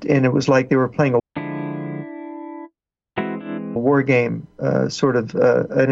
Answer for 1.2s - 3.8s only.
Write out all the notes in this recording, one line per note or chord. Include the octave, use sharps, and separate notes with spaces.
D3 F3 G#3 D4 E4
E3 G#3 C4 E4 F#4
D4 E4